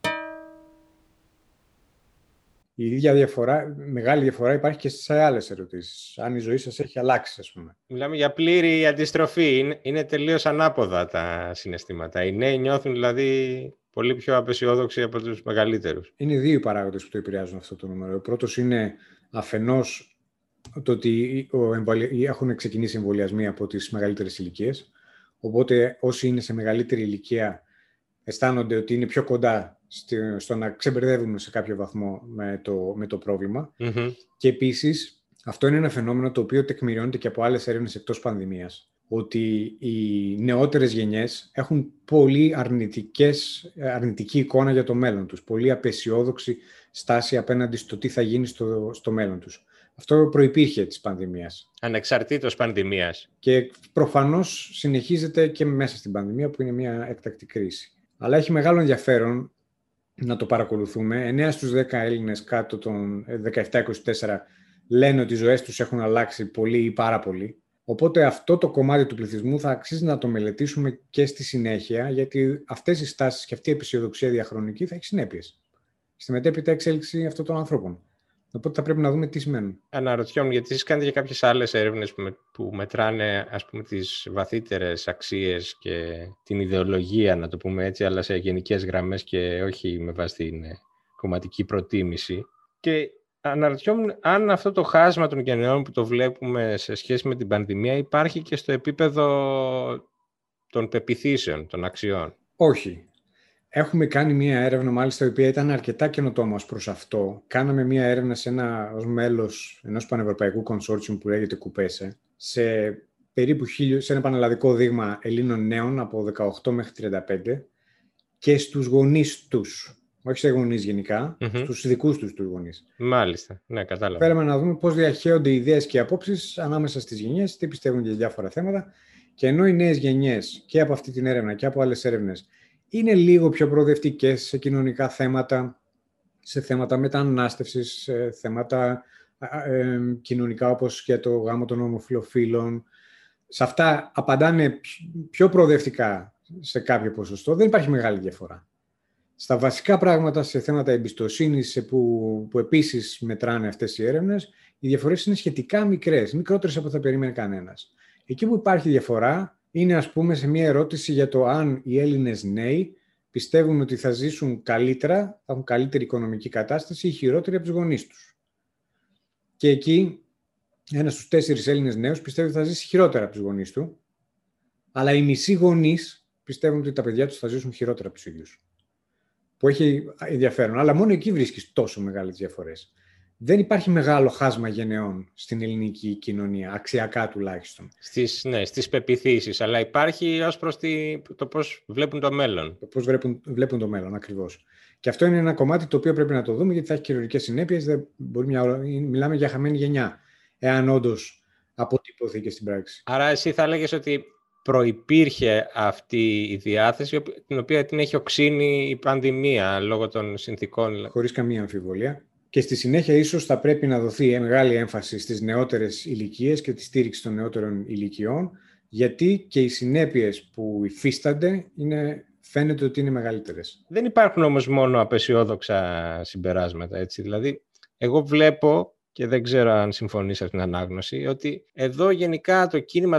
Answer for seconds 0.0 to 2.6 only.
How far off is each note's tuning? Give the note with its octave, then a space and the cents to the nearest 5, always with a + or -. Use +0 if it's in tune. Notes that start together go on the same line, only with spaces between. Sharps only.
D#4 +45 D5 +35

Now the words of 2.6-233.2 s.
Η ίδια διαφορά, μεγάλη διαφορά υπάρχει και στις άλλες ερωτήσεις. Αν η ζωή σας έχει αλλάξει, ας πούμε. Μιλάμε για πλήρη αντιστροφή. Είναι, είναι τελείως ανάποδα τα συναισθήματα. Οι νέοι νιώθουν δηλαδή πολύ πιο απεσιόδοξοι από τους μεγαλύτερους. Είναι δύο οι παράγοντες που το επηρεάζουν αυτό το νούμερο. Ο πρώτος είναι αφενός το ότι έχουν ξεκινήσει εμβολιασμοί από τις μεγαλύτερες ηλικίες. Οπότε όσοι είναι σε μεγαλύτερη ηλικία αισθάνονται ότι είναι πιο κοντά στο να ξεμπερδεύουν σε κάποιο βαθμό με το, με το προβλημα Και επίσης αυτό είναι ένα φαινόμενο το οποίο τεκμηριώνεται και από άλλες έρευνες εκτός πανδημίας ότι οι νεότερες γενιές έχουν πολύ αρνητικές, αρνητική εικόνα για το μέλλον τους, πολύ απεσιόδοξη στάση απέναντι στο τι θα γίνει στο, στο μέλλον τους. Αυτό προϋπήρχε της πανδημίας. Ανεξαρτήτως πανδημίας. Και προφανώς συνεχίζεται και μέσα στην πανδημία που είναι μια έκτακτη κρίση. Αλλά έχει μεγάλο ενδιαφέρον να το παρακολουθούμε. 9 στους 10 Έλληνες κάτω των 17-24 λένε ότι οι ζωές τους έχουν αλλάξει πολύ ή πάρα πολύ. Οπότε αυτό το κομμάτι του πληθυσμού θα αξίζει να το μελετήσουμε και στη συνέχεια, γιατί αυτές οι στάσεις και αυτή η επισιοδοξία διαχρονική θα έχει συνέπειες στη μετέπειτα εξέλιξη αυτών των ανθρώπων. Οπότε θα πρέπει να δούμε τι σημαίνουν. Αναρωτιόμουν, γιατί εσείς κάνετε και κάποιες άλλες έρευνες που, με, που μετράνε ας πούμε, τις βαθύτερες αξίες και την ιδεολογία, να το πούμε έτσι, αλλά σε γενικές γραμμές και όχι με βάση την ε, κομματική προτίμηση. Και αναρωτιόμουν αν αυτό το χάσμα των γενεών που το βλέπουμε σε σχέση με την πανδημία υπάρχει και στο επίπεδο των πεπιθήσεων, των αξιών. Όχι. Έχουμε κάνει μία έρευνα, μάλιστα, η οποία ήταν αρκετά καινοτόμα προς αυτό. Κάναμε μία έρευνα σε ένα, ως μέλος ενός πανευρωπαϊκού κονσόρτσιου που λέγεται Κουπέσε, σε περίπου χίλιο, σε ένα πανελλαδικό δείγμα Ελλήνων νέων από 18 μέχρι 35 και στους γονείς τους, όχι σε γονείς γενικά, Μμμ. στους δικούς τους τους γονείς. Μάλιστα, ναι, κατάλαβα. Φέραμε να δούμε πώς διαχέονται οι ιδέες και οι απόψεις ανάμεσα στις γενιές, τι πιστεύουν για διάφορα θέματα. Και ενώ οι νέες γενιές και από αυτή την έρευνα και από άλλες έρευνες είναι λίγο πιο προοδευτικές σε κοινωνικά θέματα, σε θέματα μετανάστευσης, σε θέματα α, ε, κοινωνικά όπως για το γάμο των ομοφιλοφίλων. Σε αυτά απαντάνε πιο- πιο προοδευτικά σε κάποιο ποσοστό. Δεν υπάρχει μεγάλη διαφορά. Στα βασικά πράγματα, σε θέματα εμπιστοσύνης σε που, που επίσης μετράνε αυτές οι έρευνες, οι διαφορές είναι σχετικά μικρές, μικρότερες από θα περίμενε κανένας. Εκεί που υπάρχει διαφορά είναι ας πούμε σε μια ερώτηση για το αν οι Έλληνες νέοι πιστεύουν ότι θα ζήσουν καλύτερα, θα έχουν καλύτερη οικονομική κατάσταση ή χειρότερη από τους γονείς τους. Και εκεί ένας στους τέσσερις Έλληνες νέους πιστεύει ότι θα ζήσει χειρότερα από τους γονείς του, αλλά οι μισοί γονείς πιστεύουν ότι τα παιδιά τους θα ζήσουν χειρότερα από τους ίδιους. Που έχει ενδιαφέρον, αλλά μόνο εκεί βρίσκεις τόσο μεγάλες διαφορές. Δεν υπάρχει μεγάλο χάσμα γενεών στην ελληνική κοινωνία, αξιακά τουλάχιστον. Στις, ναι, στις πεπιθήσεις, αλλά υπάρχει ως προς τη, το πώς βλέπουν το μέλλον. Το πώς βλέπουν, βλέπουν το μέλλον ακριβώς. Και αυτό είναι ένα κομμάτι το οποίο πρέπει να το δούμε, γιατί θα έχει χειρουργικές συνέπειες. Δεν μπορεί μια, μιλάμε για χαμένη γενιά, εάν όντως αποτυπωθεί και στην πράξη. Άρα εσύ θα έλεγες ότι προϋπήρχε αυτή η διάθεση, την οποία την έχει οξύνει η πανδημία λόγω των συνθήκων. Χωρίς καμία αμφιβολία. Και στη συνέχεια ίσως θα πρέπει να δοθεί μεγάλη έμφαση στις νεότερες ηλικίες και τη στήριξη των νεότερων ηλικιών, γιατί και οι συνέπειες που υφίστανται είναι, φαίνεται ότι είναι μεγαλύτερες. Δεν υπάρχουν όμως μόνο απεσιόδοξα συμπεράσματα, έτσι. Δηλαδή, εγώ βλέπω και δεν ξέρω αν συμφωνείς αυτήν την ανάγνωση, ότι εδώ γενικά το κίνημα